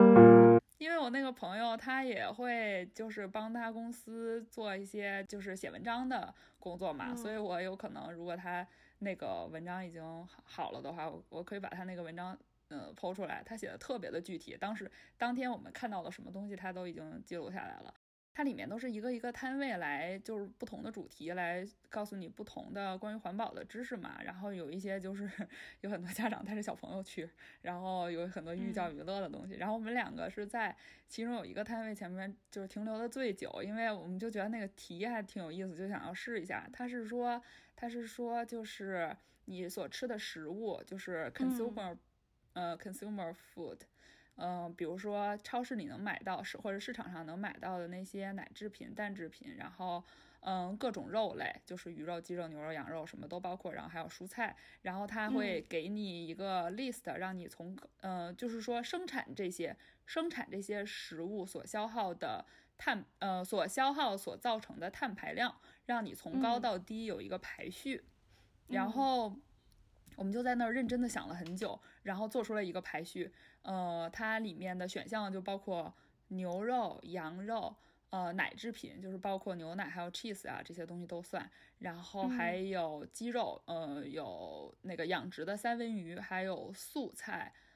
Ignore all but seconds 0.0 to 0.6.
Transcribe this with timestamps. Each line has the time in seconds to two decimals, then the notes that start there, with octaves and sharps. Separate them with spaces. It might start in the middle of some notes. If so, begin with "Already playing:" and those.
Already playing: G3 A#3
0.16 A#2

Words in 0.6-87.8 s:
因为我那个朋友他也会就是帮他公司做一些就是写文章的工作嘛，所以我有可能如果他那个文章已经好了的话，我我可以把他那个文章呃剖出来，他写的特别的具体，当时当天我们看到了什么东西，他都已经记录下来了。它里面都是一个一个摊位来，就是不同的主题来告诉你不同的关于环保的知识嘛。然后有一些就是有很多家长带着小朋友去，然后有很多寓教于乐的东西。然后我们两个是在其中有一个摊位前面就是停留的最久，因为我们就觉得那个题还挺有意思，就想要试一下。他是说，他是说就是 你所吃的食物就是 consumer，呃，consumer food。嗯，比如说超市里能买到，是或者市场上能买到的那些奶制品、蛋制品，然后 嗯，各种肉类，就是鱼肉、鸡肉、牛肉、羊肉，什么都包括，然后还有蔬菜，然后他会给你一个 list，让你从呃，就是说生产这些生产这些食物所消耗的 碳，呃，所消耗所造成的碳排量，让你从高到低有一个排序，然后。我们就在那儿认真的想了很久，然后做出了一个排序。呃，它里面的选项就包括牛肉、羊肉，呃，奶制品就是包括牛奶还有 cheese 啊这些东西都算。然后还有鸡肉，呃，有那个养殖的三文鱼，还有素菜，